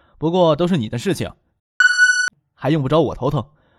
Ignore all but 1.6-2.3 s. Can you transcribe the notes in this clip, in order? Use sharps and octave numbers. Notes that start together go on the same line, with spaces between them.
F#6